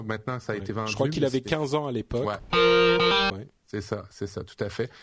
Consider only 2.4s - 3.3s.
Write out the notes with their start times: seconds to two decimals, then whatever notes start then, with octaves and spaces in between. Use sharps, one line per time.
2.53 F3 A#4
3.00 F3
3.11 G3